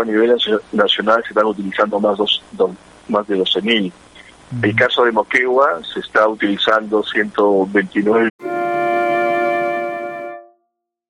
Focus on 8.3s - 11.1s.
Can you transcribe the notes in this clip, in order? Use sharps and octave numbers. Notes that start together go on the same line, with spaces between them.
F4 D5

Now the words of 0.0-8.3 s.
nivel nacional, se están utilizando más, dos, más de 12.000. En el caso de Moquegua, se está utilizando 129